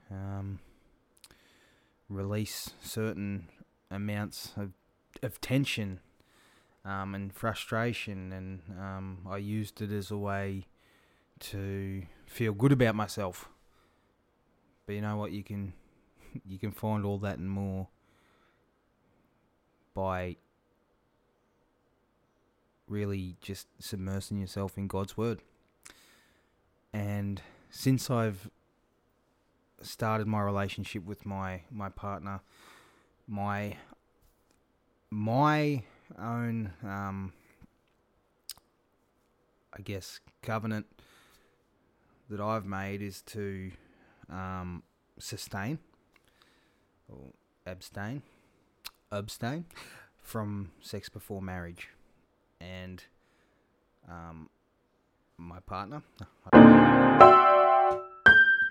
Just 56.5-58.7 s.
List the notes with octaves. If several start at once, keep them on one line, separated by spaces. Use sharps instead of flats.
D#2 A#2 D3 C4 D4 D#4
F#4 D5 E5 G5 C6 E6
G6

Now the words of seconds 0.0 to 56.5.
um, release certain amounts of of tension um, and frustration, and um, I used it as a way to feel good about myself. But you know what? You can you can find all that and more by really just submersing yourself in God's word. And since I've started my relationship with my my partner, my my own um, I guess covenant that I've made is to um, sustain or abstain, abstain from sex before marriage, and um, my partner. I